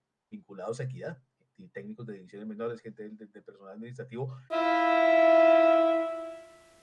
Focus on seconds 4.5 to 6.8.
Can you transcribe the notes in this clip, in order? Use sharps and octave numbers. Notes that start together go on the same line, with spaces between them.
E4 F4 E5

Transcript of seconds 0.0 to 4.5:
vinculados a equidad, y técnicos de divisiones menores, gente de, personal administrativo,